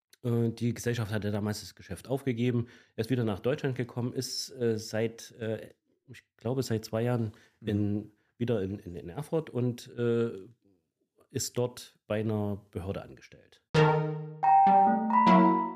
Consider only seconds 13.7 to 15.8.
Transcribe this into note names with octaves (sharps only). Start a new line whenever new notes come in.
D#3 A4 A#4
G5 A#5
G3
A3
A#5 B5
F#3 A#3 E4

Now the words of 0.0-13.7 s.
Äh, Die Gesellschaft hatte damals das Geschäft aufgegeben. Er ist wieder nach Deutschland gekommen, ist äh, seit, äh, ich glaube, seit zwei Jahren in, wieder in, in, in Erfurt und äh, ist dort bei einer Behörde angestellt.